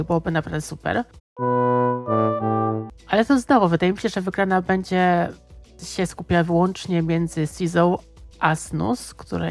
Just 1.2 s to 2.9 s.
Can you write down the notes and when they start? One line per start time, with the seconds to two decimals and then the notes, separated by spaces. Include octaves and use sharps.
1.39 B2 B4
2.08 A2 D5
2.41 A2 G4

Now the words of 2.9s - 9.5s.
Ale to znowu, wydaje mi się, że wygrana będzie się skupiała wyłącznie między Sizą a Snus, która